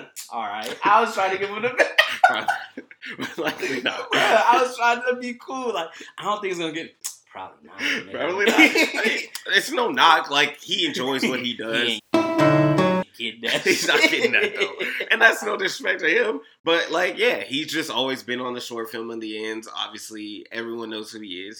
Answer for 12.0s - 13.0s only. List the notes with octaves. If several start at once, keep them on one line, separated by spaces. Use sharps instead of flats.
E4
B1 D3 D#4 E4
F#3